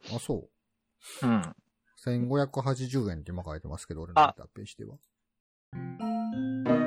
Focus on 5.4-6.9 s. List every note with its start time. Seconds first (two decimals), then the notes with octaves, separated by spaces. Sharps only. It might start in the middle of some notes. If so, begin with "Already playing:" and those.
5.73 C3 F3
5.99 A3 F5 A#5
6.32 A#2 C4
6.65 B2 D#3 D#5